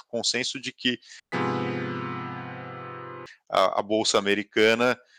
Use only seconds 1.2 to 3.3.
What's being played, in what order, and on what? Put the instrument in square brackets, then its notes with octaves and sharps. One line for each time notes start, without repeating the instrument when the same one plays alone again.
[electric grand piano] G#2 C3 F3 B3 G#4 B6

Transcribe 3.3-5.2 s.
a, a bolsa americana